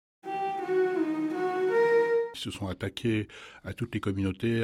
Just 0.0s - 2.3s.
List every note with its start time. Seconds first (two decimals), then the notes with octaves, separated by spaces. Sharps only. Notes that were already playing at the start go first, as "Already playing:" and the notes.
0.25 G4
0.62 F#4
0.98 D#4
1.35 F#4
1.72 A#4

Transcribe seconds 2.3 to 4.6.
se sont attaqués à toutes les communautés